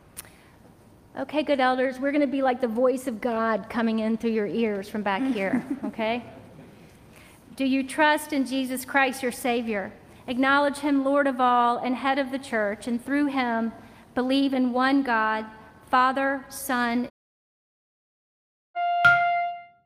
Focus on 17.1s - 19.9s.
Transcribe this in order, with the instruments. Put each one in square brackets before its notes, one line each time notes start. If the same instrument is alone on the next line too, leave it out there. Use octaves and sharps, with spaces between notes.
[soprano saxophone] F5
[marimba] F6